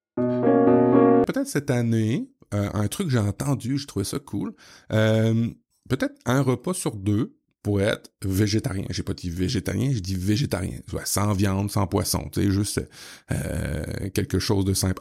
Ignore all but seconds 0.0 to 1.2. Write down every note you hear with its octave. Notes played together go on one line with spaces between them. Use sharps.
B2
A#3 C#4
B2
A#3 C#4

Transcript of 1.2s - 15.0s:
Peut-être cette année euh, un truc que j'ai entendu je trouvais ça cool. Peut-être un repas sur deux pour être végétarien. J'ai pas dit végétarien, j'ai dit végétarien. Sans viande, sans poisson. Tu juste euh, quelque chose de simple.